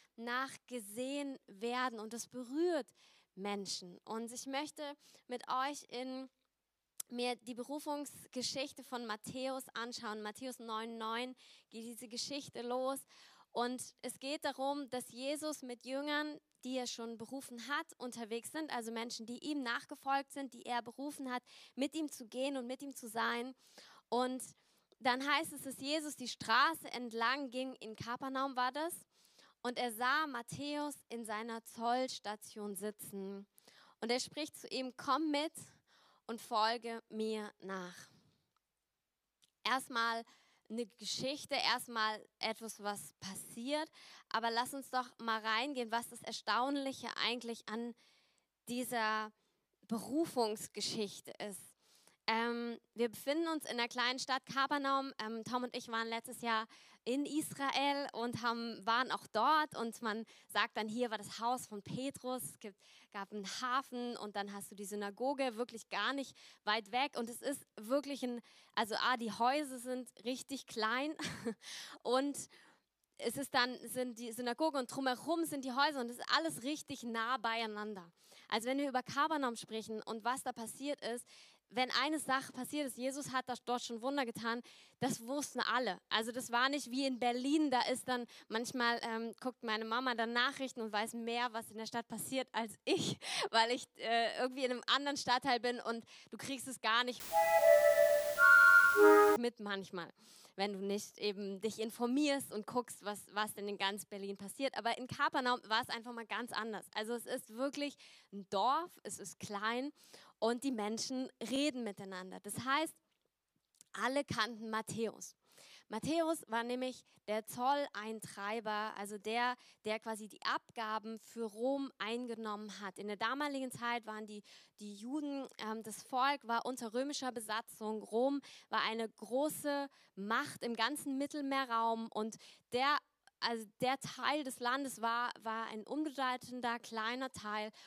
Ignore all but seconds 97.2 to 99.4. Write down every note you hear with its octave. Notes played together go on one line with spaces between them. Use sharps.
E5 G#5
D5 E5
C#6 F6 F#6
D#4 G#4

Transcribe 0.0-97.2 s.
nach gesehen werden und das berührt Menschen. Und ich möchte mit euch in mir die Berufungsgeschichte von Matthäus anschauen. Matthäus 9,9 geht diese Geschichte los. Und es geht darum, dass Jesus mit Jüngern die er schon berufen hat, unterwegs sind, also Menschen, die ihm nachgefolgt sind, die er berufen hat, mit ihm zu gehen und mit ihm zu sein. Und dann heißt es, dass Jesus die Straße entlang ging, in Kapernaum war das, und er sah Matthäus in seiner Zollstation sitzen. Und er spricht zu ihm, komm mit und folge mir nach. Erstmal eine Geschichte, erstmal etwas, was passiert. Aber lass uns doch mal reingehen, was das Erstaunliche eigentlich an dieser Berufungsgeschichte ist. Ähm, wir befinden uns in der kleinen Stadt Kapernaum. Ähm, Tom und ich waren letztes Jahr in Israel und haben, waren auch dort. Und man sagt dann, hier war das Haus von Petrus. Es gibt, gab einen Hafen und dann hast du die Synagoge wirklich gar nicht weit weg. Und es ist wirklich ein, also ah, die Häuser sind richtig klein und es ist dann, sind die Synagoge und drumherum sind die Häuser und es ist alles richtig nah beieinander. Also wenn wir über Kapernaum sprechen und was da passiert ist, wenn eine Sache passiert ist, Jesus hat dort schon Wunder getan, das wussten alle. Also das war nicht wie in Berlin, da ist dann manchmal, ähm, guckt meine Mama dann Nachrichten und weiß mehr, was in der Stadt passiert, als ich, weil ich äh, irgendwie in einem anderen Stadtteil bin und du kriegst es gar nicht